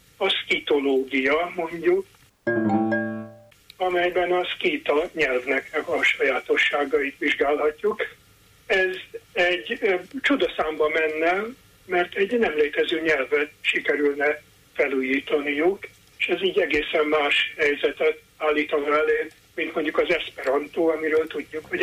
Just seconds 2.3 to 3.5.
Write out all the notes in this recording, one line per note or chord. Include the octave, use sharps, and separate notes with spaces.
A#2 D5
A2
G#2
A2 G5
D5